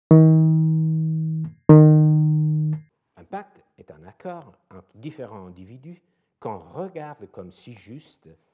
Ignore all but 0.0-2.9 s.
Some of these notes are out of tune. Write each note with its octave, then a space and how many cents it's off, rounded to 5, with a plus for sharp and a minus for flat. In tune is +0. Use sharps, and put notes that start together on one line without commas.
D#3 +40
D#3 -20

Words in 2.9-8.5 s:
Un pacte est un accord entre différents individus qu'on regarde comme si juste